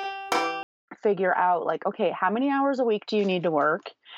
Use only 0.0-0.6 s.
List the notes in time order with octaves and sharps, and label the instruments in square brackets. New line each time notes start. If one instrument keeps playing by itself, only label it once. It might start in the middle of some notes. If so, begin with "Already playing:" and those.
Already playing: [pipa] G4
[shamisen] E3 [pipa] G4